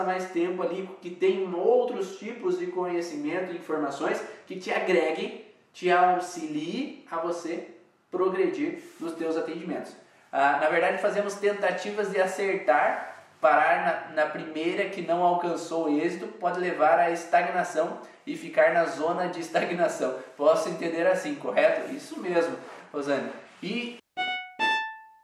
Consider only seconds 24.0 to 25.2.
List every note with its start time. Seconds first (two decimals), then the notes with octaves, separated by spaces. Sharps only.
24.18 F#5
24.60 A5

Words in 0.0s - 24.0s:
mais tempo ali, que têm outros tipos de conhecimento e informações que te agreguem te auxilie a você progredir nos teus atendimentos. Ah, na verdade, fazemos tentativas de acertar, parar na, na primeira que não alcançou o êxito pode levar à estagnação e ficar na zona de estagnação. Posso entender assim, correto? Isso mesmo, Rosane. E